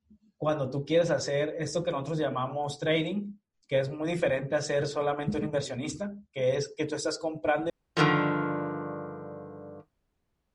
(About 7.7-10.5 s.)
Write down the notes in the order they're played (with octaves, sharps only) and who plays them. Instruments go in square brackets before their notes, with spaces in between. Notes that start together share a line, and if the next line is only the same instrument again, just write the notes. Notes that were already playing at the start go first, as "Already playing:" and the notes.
[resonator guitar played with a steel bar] G2 D3 D#3 F3